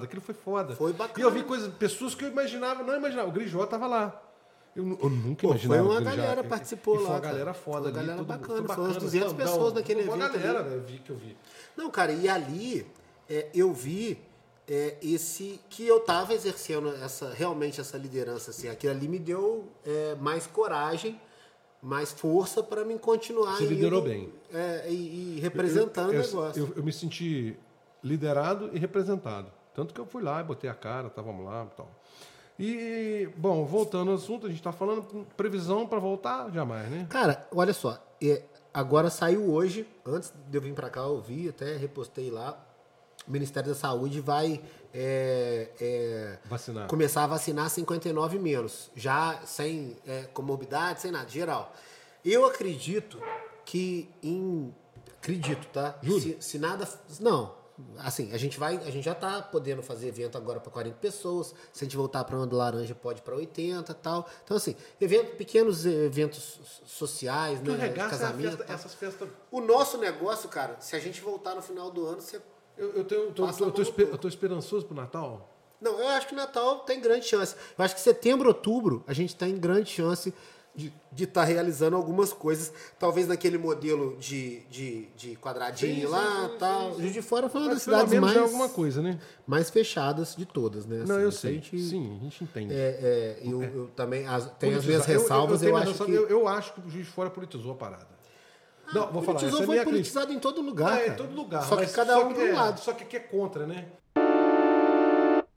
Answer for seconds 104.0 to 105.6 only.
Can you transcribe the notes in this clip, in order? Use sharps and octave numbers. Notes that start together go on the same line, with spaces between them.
D4 D#4 F4 F#4 A4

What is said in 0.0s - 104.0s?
Aquilo foi foda. Foi bacana. E eu vi coisas, pessoas que eu imaginava, não imaginava. O Grijó tava lá. Eu, eu nunca Pô, imaginava. foi uma galera participou e Foi lá, uma cara. galera foda Foi uma ali. galera tudo- bacana, foi foi umas 200 pessoas naquele Foi uma evento galera, né, eu vi que eu vi. Não, cara, e ali é, eu vi é, esse que eu tava exercendo essa realmente essa liderança assim, aquilo ali me deu é, mais coragem, mais força para mim continuar Você indo, liderou bem. é, e, e representando eu, o negócio. Eu, eu me senti liderado e representado. Tanto que eu fui lá e botei a cara, tá, vamos lá e tal. E, bom, voltando ao assunto, a gente tá falando previsão para voltar? Jamais, né? Cara, olha só, é, agora saiu hoje, antes de eu vir para cá, eu vi, até repostei lá. O Ministério da Saúde vai é, é, Vacinar. começar a vacinar 59 menos, já sem é, comorbidade, sem nada, geral. Eu acredito que em. Acredito, tá? Se, se nada. Não. Assim, a gente vai. A gente já tá podendo fazer evento agora para 40 pessoas. Se a gente voltar para uma do laranja, pode para 80 e tal. Então, assim, evento, pequenos eventos sociais, né? é Casamento. festa- essas festas. O nosso negócio, cara, se a gente voltar no final do ano, você. Eu, eu, tenho, eu, tô, Passa eu, tô, esper- eu tô esperançoso pro Natal. Não, eu acho que Natal tem grande chance. Eu acho que setembro, outubro, a gente tem grande chance de estar realizando algumas coisas. Talvez naquele modelo de, de, de quadradinho Sim, lá sim, tal. sim, Juiz de Fora foi uma Mas das cidades menos mais, é alguma coisa, né? mais fechadas de todas, né? Não, Assim, eu isso a sei. gente- Sim, a gente entende. É, é, eu, eu também as, tenho as minhas ressalvas, eu, acho que. Eu, eu acho que o juiz de fora politizou a parada. Não, vou falar, politizou é foi crítica. politizado em todo lugar. É, em todo lugar. Só que cada um para um é- lado. Só que aqui é contra, né?